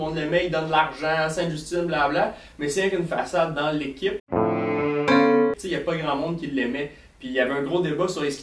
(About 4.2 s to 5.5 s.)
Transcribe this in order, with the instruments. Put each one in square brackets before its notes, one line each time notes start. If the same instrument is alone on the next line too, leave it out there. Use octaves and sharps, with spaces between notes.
[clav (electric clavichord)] F2 A2 [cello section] D3
[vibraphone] B3 A4 [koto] C#4 [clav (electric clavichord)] C5 F5